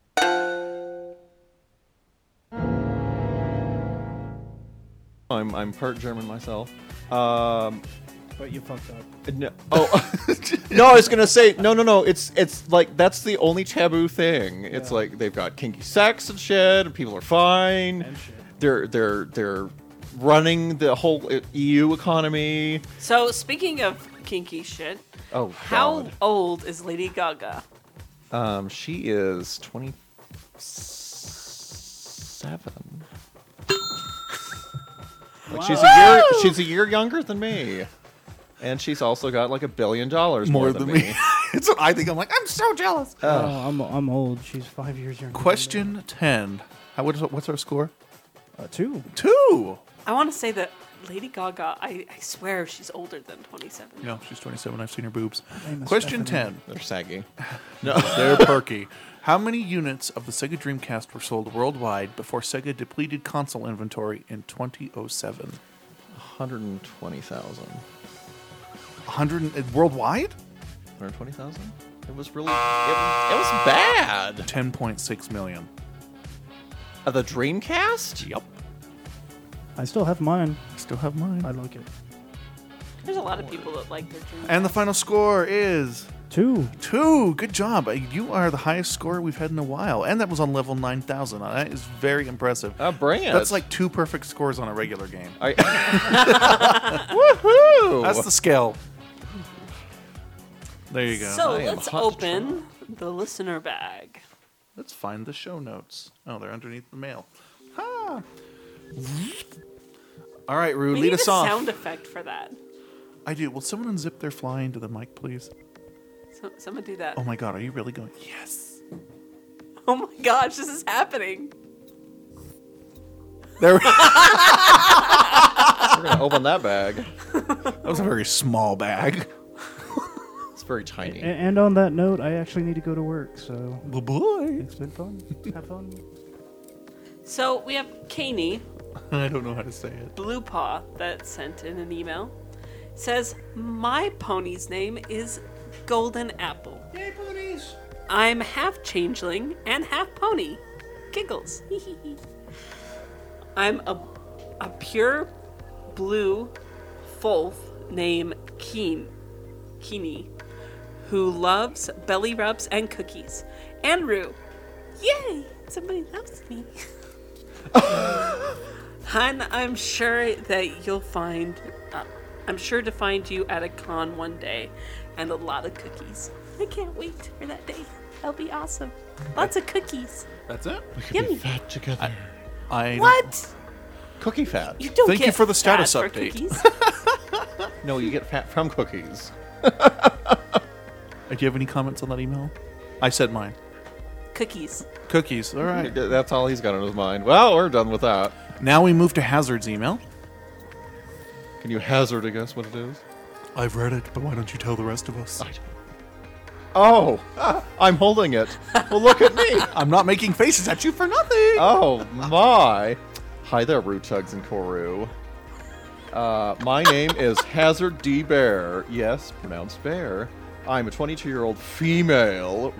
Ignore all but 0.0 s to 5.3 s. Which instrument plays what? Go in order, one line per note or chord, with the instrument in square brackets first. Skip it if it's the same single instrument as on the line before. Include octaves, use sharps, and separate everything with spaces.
[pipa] F3 F#5
[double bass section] A1 D2 G#2 C#3 E3 A#3